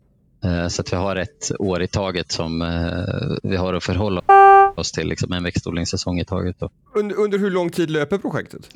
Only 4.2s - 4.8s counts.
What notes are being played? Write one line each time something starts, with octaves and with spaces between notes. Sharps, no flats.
G4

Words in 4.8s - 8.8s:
oss till, liksom en växtodlingssäsong i taget. Då. Under, under hur lång tid löper projektet?